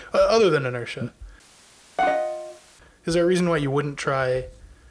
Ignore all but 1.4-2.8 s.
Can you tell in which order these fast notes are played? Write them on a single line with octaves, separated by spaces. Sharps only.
F#5 F4 D#5